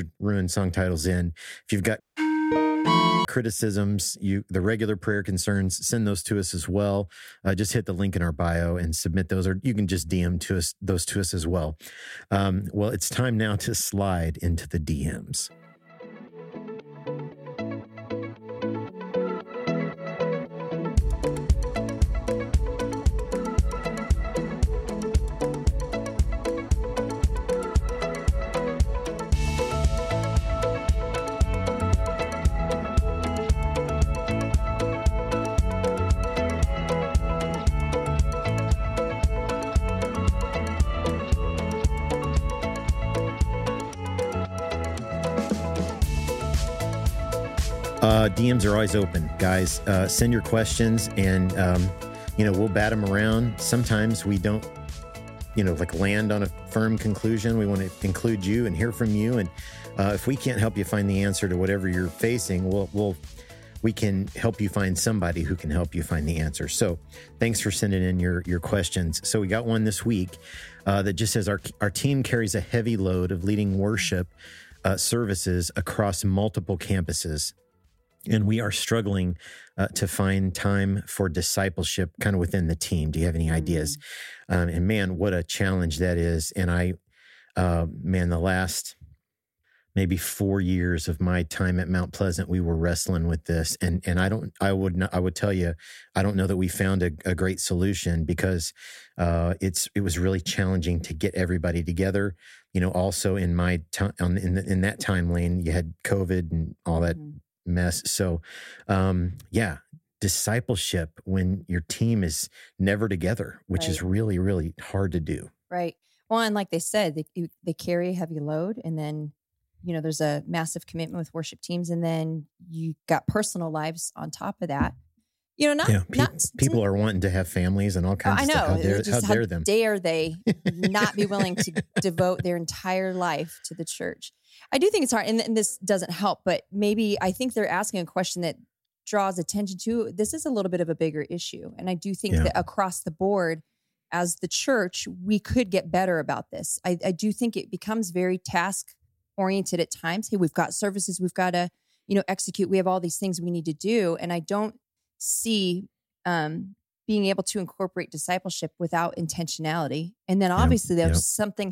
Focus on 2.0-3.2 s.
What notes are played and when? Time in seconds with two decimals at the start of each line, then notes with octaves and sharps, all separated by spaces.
2.17 D#4
2.52 A#4 D#5
2.84 E3 F3 A3 B5 C#6